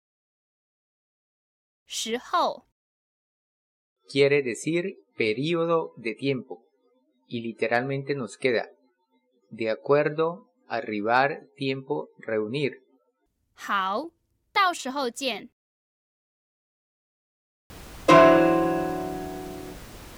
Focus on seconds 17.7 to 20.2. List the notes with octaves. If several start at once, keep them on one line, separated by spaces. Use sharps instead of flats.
E3 F#3 D4 E4 C5 C#5